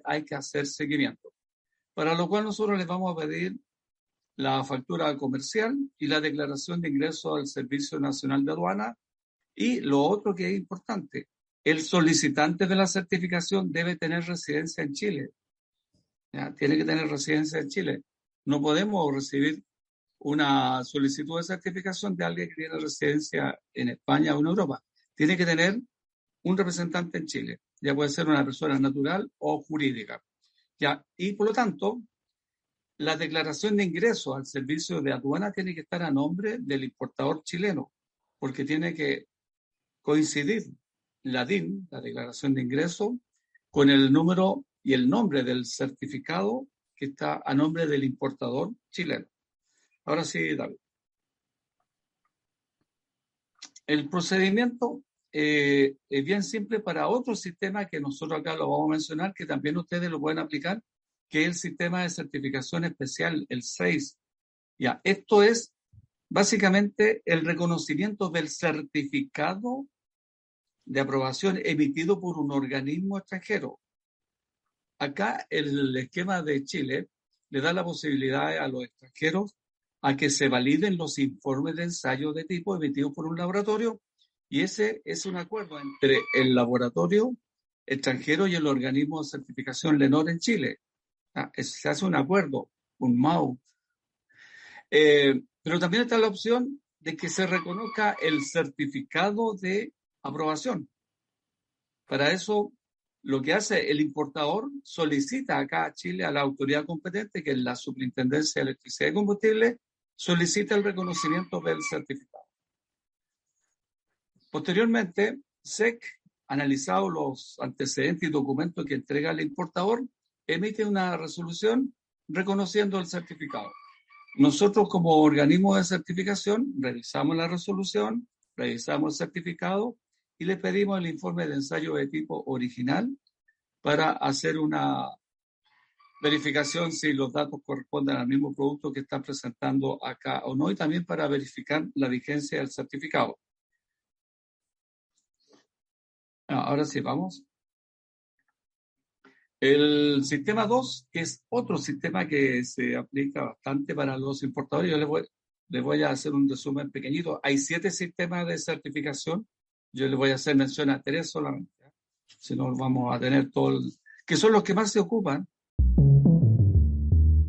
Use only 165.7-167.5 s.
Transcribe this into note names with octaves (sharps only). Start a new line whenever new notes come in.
B1
C#3
E3
A2
G2
D2
D#2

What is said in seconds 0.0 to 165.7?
hay que hacer seguimiento. Para lo cual nosotros les vamos a pedir la factura comercial y la declaración de ingreso al Servicio Nacional de Aduana. Y lo otro que es importante, el solicitante de la certificación debe tener residencia en Chile. Tiene que tener residencia en Chile. No podemos recibir una solicitud de certificación de alguien que tiene residencia en España o en Europa. Tiene que tener un representante en Chile. Ya puede ser una persona natural o jurídica. Ya, y por lo tanto, la declaración de ingreso al servicio de aduana tiene que estar a nombre del importador chileno, porque tiene que coincidir la DIN, la declaración de ingreso, con el número y el nombre del certificado que está a nombre del importador chileno. Ahora sí, David. El procedimiento eh, es bien simple para otro sistema que nosotros acá lo vamos a mencionar, que también ustedes lo pueden aplicar, que es el sistema de certificación especial, el 6. Ya, esto es básicamente el reconocimiento del certificado de aprobación emitido por un organismo extranjero. Acá el esquema de Chile le da la posibilidad a los extranjeros a que se validen los informes de ensayo de tipo emitidos por un laboratorio y ese es un acuerdo entre el laboratorio extranjero y el organismo de certificación LENOR en Chile. Ah, se hace un acuerdo, un MAU. Eh, pero también está la opción de que se reconozca el certificado de aprobación. Para eso, lo que hace el importador solicita acá a Chile a la autoridad competente, que es la Superintendencia de Electricidad y Combustible, solicita el reconocimiento del certificado. Posteriormente, SEC, analizado los antecedentes y documentos que entrega el importador, emite una resolución reconociendo el certificado. Nosotros como organismo de certificación revisamos la resolución, revisamos el certificado y le pedimos el informe de ensayo de tipo original para hacer una verificación si los datos corresponden al mismo producto que está presentando acá o no, y también para verificar la vigencia del certificado. Ah, ahora sí, vamos. El sistema 2, que es otro sistema que se aplica bastante para los importadores, yo les voy, les voy a hacer un resumen pequeñito. Hay siete sistemas de certificación, yo les voy a hacer mención a tres solamente, si no vamos a tener todo el, que son los que más se ocupan